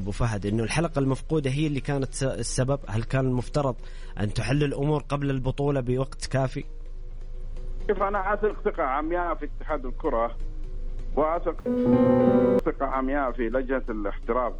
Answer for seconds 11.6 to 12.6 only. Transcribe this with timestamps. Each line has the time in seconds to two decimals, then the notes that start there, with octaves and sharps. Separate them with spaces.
11.66 B3
11.86 B2
11.93 C4
12.06 B2
12.20 B3
12.27 G3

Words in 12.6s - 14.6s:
ثقه عمياء في لجنة الاحتراف